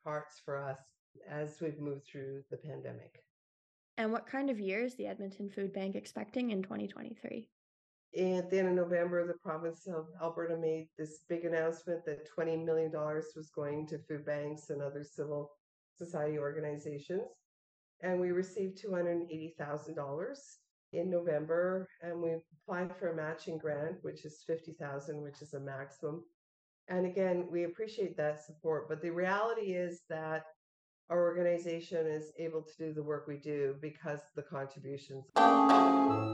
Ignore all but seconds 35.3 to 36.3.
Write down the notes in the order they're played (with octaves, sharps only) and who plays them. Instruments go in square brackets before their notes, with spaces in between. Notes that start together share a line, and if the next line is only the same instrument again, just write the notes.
[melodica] A3 G#4 [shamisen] A#3 D4 G4 [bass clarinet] C#4
[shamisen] F3 F#3 E4
[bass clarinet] A2 [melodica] E6